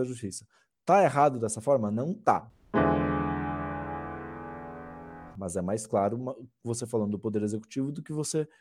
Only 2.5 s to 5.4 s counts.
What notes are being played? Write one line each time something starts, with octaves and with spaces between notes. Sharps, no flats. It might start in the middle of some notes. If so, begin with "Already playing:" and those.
E2 D3 E3 F3 G#3